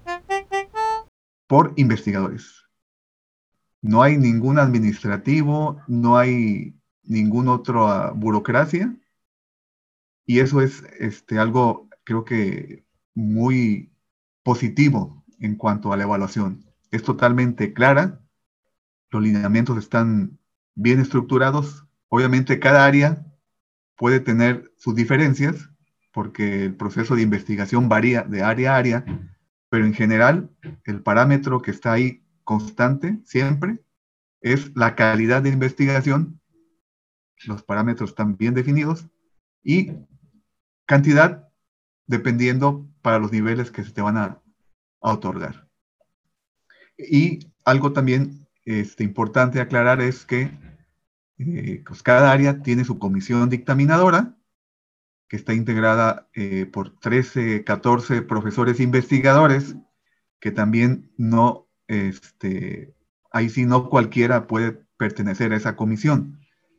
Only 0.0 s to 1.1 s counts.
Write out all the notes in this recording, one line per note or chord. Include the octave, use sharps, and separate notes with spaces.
F4
G4
G4
A4